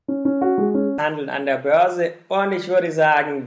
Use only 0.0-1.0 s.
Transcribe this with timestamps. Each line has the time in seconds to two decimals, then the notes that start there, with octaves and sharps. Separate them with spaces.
0.08 C#4
0.25 C#4
0.42 F#4
0.58 G#3
0.74 C#4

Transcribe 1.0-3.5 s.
Handeln an der Börse und ich würde sagen,